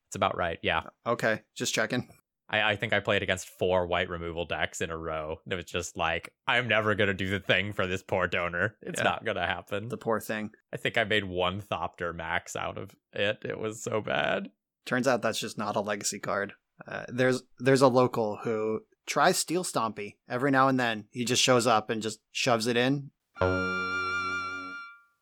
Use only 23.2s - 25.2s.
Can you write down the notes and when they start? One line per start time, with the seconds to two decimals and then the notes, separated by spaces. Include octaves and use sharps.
23.41 F#2 D6 F6